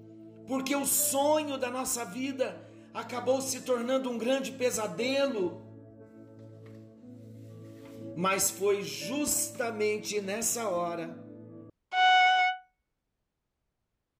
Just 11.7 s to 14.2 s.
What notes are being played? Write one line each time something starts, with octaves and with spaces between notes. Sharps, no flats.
F#5